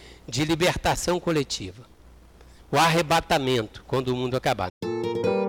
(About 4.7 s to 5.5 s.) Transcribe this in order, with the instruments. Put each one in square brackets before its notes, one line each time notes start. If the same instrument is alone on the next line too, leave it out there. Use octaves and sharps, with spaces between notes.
[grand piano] A#2 [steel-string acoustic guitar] A4
[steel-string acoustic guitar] A#4
A#4
[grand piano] G3 A#3 [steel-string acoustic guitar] B4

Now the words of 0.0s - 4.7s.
de libertação coletiva o arrebatamento quando o mundo acabar.